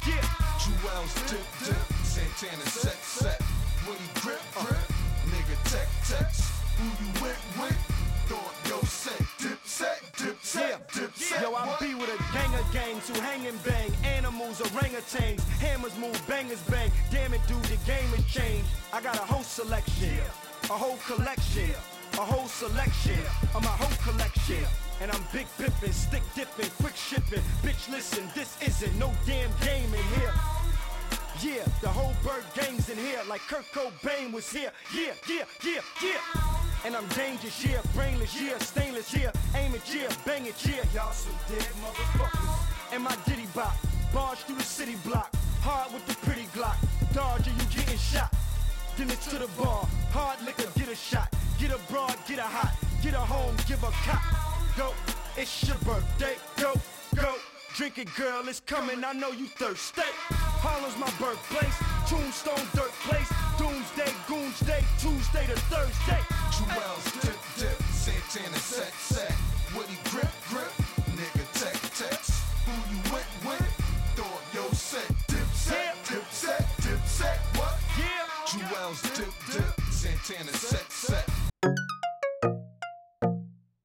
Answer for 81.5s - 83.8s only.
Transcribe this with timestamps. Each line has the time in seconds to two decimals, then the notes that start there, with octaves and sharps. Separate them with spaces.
81.63 C#3 F#3 G#6
81.77 F#6
81.89 D#6
82.03 F5
82.23 C#5
82.42 A#2 F3 D#5
82.82 F5
83.22 A#2 F3